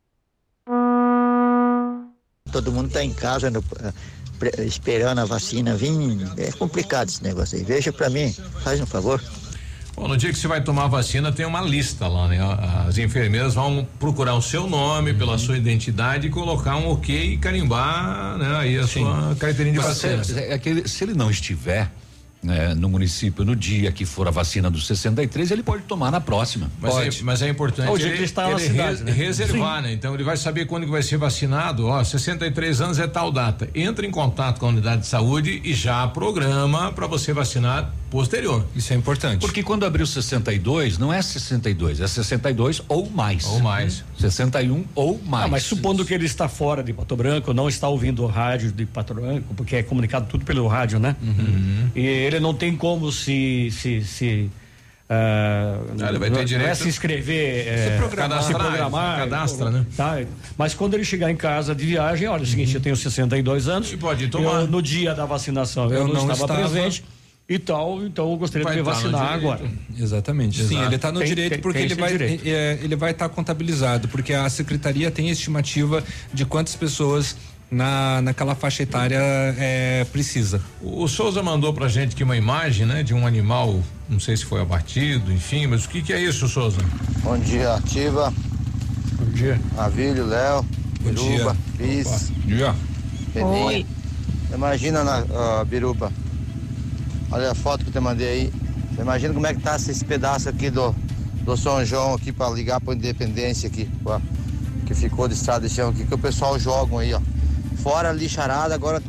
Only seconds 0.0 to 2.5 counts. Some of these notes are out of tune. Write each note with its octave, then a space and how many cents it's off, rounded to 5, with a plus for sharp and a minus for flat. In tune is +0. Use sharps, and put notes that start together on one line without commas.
B3 -25